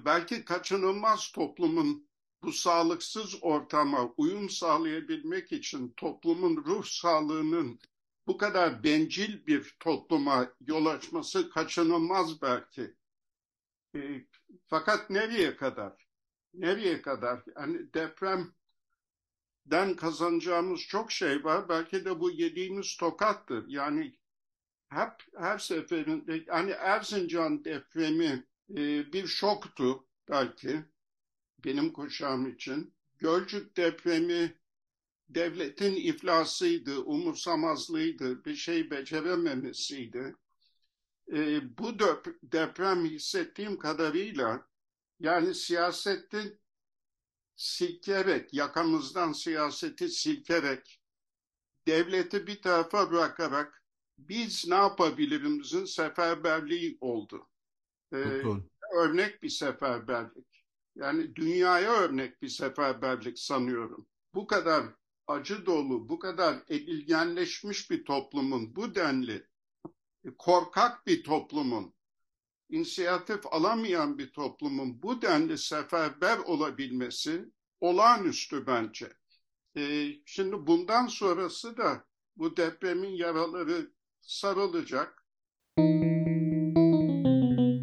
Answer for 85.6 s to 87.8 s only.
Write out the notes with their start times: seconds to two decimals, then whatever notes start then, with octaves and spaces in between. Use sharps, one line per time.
85.77 E3 D#4
86.02 E3
86.26 E3
86.52 E3
86.76 E3 E4
86.93 D#4
87.00 E3
87.09 C#4
87.25 C3 C4
87.42 B3
87.51 C3
87.58 B3